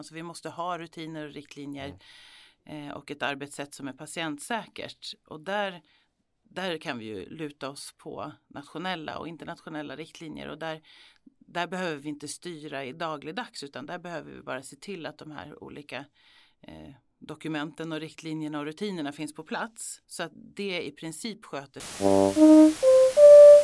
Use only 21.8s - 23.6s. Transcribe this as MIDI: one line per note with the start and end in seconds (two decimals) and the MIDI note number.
22.01 22.27 43
22.37 22.66 63
22.83 23.07 72
23.17 23.58 74